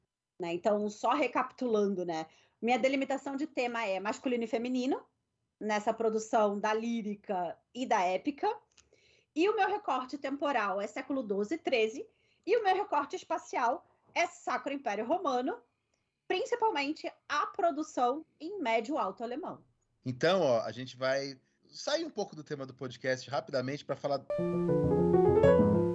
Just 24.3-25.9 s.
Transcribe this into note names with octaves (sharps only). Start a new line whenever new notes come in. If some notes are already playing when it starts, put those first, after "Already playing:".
Already playing: D5
F3
F3
D3 B4
F2
G#4
F3
F3 F#4
F2 G#4
A4
F2 B4 C#5
G#2
F3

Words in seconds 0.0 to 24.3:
né? Então, só recapitulando, né? Minha delimitação de tema é masculino e feminino, nessa produção da lírica e da épica. E o meu recorte temporal é século XII e XIII. E o meu recorte espacial é Sacro Império Romano, principalmente a produção em médio alto alemão. Então, ó, a gente vai sair um pouco do tema do podcast rapidamente para falar